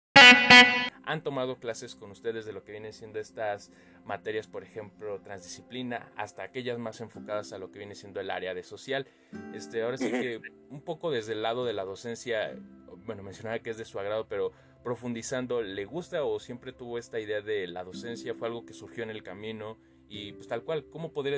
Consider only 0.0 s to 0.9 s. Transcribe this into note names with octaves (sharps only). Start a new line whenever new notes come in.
C#4
B3
B3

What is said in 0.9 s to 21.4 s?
han tomado clases con ustedes de lo que vienen siendo estas materias, por ejemplo, transdisciplina, hasta aquellas más enfocadas a lo que viene siendo el área de social. Este, ahora sí que un poco desde el lado de la docencia, bueno, mencionaba que es de su agrado, pero profundizando, ¿le gusta o siempre tuvo esta idea de la docencia? ¿Fue algo que surgió en el camino? Y pues tal cual, ¿cómo podría